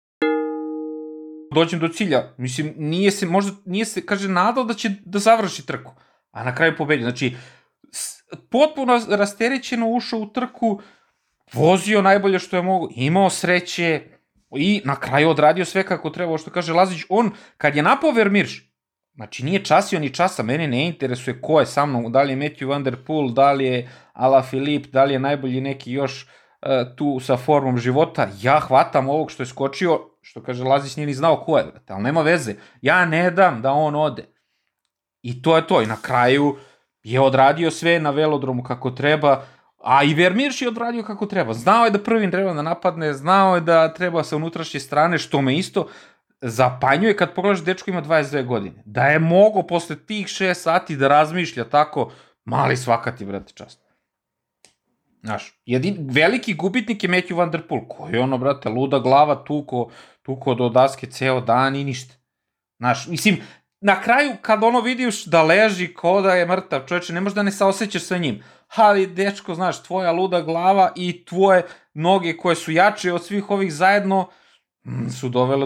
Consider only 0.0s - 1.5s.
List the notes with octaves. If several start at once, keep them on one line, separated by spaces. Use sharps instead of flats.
D#4 A#4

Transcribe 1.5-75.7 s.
dođem do cilja. Mislim, nije se, možda, nije se, kaže, nadao da će da završi trku. A na kraju pobedio. Znači, potpuno rasterećeno ušao u trku, vozio najbolje što je mogo, imao sreće i na kraju odradio sve kako treba, što kaže Lazić, on kad je napao Vermirš, znači nije časio ni časa, mene ne interesuje ko je sa mnom, da li je Matthew Van Der Poel, da li je Ala Filip, da li je najbolji neki još tu sa formom života, ja hvatam ovog što je skočio, što kaže Lazić nije ni znao ko je, brate, ali nema veze, ja ne dam da on ode. I to je to, i na kraju je odradio sve na velodromu kako treba, a i Vermirš je odradio kako treba. Znao je da prvim treba da napadne, znao je da treba sa unutrašnje strane, što me isto zapanjuje kad pogledaš dečko ima 22 godine. Da je mogo posle tih 6 sati da razmišlja tako, mali svaka ti, brate, čast. Znaš, jedin, veliki gubitnik je Matthew Van Der Poel, koji je ono, brate, luda glava, tuko, tuko do daske ceo dan i ništa. Znaš, mislim, na kraju kad ono vidiš da leži ko da je mrtav, čoveče, ne možeš da ne saosećaš sa njim. Ali, dečko, znaš, tvoja luda glava i tvoje noge koje su jače od svih ovih zajedno mm, su dovele